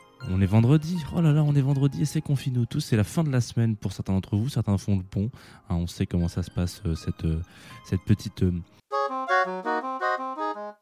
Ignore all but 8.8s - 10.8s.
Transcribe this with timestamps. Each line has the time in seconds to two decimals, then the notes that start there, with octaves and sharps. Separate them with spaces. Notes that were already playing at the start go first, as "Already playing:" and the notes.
8.92 G#4 C#5
9.09 C4
9.27 F#4 C#5 F5
9.46 F#3
9.64 A#3 D#4 F#4
9.82 C4
10.00 F#4 C5 D#5
10.18 C4
10.37 D#4 G#4
10.55 G#3